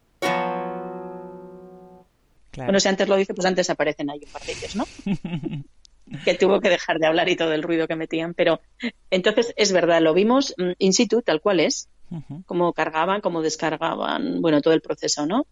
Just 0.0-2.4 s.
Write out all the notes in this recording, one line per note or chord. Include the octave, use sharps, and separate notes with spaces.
F3 F#3 B3 F4 F#4 C#5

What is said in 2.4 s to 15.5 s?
Claro. Bueno, si antes lo dice, pues antes aparecen ahí un par de ellos, ¿no? que tuvo que dejar de hablar y todo el ruido que metían. Pero entonces es verdad, lo vimos in situ, tal cual es, uh -huh. cómo cargaban, cómo descargaban, bueno, todo el proceso, ¿no?